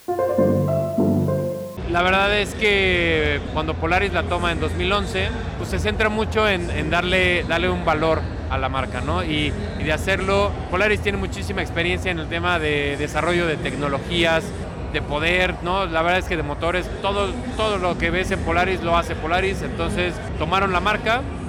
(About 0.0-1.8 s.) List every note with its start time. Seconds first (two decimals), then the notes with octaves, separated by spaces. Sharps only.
0.08 F4
0.19 C5
0.29 D5
0.38 G2 D3 F3 C5
0.68 E5
0.98 G2 D3 F3
1.28 C5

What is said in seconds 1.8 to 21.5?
La verdad es que cuando Polaris la toma en 2011, pues se centra mucho en, darle, darle un valor a la marca, ¿no? Y, y, de hacerlo, Polaris tiene muchísima experiencia en el tema de desarrollo de tecnologías, de poder, ¿no? La verdad es que de motores, todo, todo lo que ves en Polaris lo hace Polaris, entonces tomaron la marca